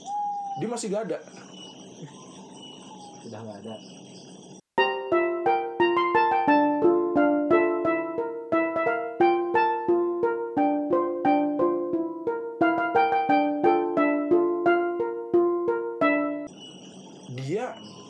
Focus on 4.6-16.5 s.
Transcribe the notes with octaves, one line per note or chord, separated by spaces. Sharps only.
G4 C5 A#5
F4 E5
A#4 G5
F4 A#5
C6
A#4 A5
G5
D4 A5
F4 A4
D4 F5
F4 A4 E5
E4 E5
A#4
E4 E5
E5
A#4 F5
F4 G5
A#4 A5
F4
A#4
D4 G5
F4 C5
D4 G5
F4 C5
E4
A#4
E4 F5
F5
A#4 G5
G5
D4 G5
F4 A4 G5
D4 E5
F4 A4
F4 F5
A#4
F4
A#4
D4 E5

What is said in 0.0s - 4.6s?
dia masih gak ada Udah nggak ada.